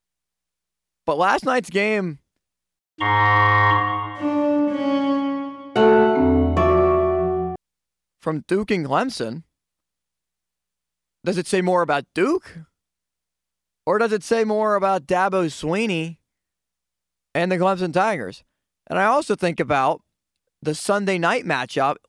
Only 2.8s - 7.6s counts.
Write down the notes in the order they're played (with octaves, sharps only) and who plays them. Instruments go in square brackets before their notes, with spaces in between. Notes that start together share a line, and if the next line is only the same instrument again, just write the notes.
[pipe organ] G#2 A#5 C6 C#6
[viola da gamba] D4
C#4
[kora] A3 F#5 [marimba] F#4
[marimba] E2 C4 [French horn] D3
[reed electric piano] F3 E5 [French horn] F#4 [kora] D5 [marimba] C#6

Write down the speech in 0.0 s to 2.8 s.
But last night's game